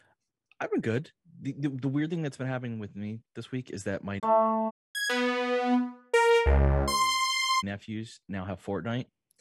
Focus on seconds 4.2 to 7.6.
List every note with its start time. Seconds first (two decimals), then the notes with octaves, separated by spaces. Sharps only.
4.23 A3
4.95 G#6
5.09 B3
6.14 A#4
6.46 C#2
6.88 C6